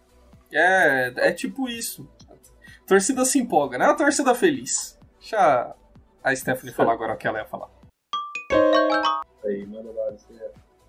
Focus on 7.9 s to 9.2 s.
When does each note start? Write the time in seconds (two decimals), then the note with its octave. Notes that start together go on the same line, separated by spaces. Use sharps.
8.13 D6
8.35 D#7
8.50 D#4 C5 C#5 C#7
8.73 E5 C#6 G6
8.90 G#5 E6 G6
9.03 A#5 C#6 D#6